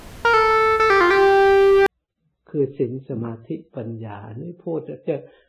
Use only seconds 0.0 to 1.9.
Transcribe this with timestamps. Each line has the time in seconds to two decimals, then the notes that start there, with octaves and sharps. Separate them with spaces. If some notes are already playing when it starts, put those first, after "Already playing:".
0.25 A#4
0.34 A4
0.80 A4
0.90 G4
1.01 F4
1.10 G4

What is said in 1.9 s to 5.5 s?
คือสินสมาธิปัญญา นี่พูดจะ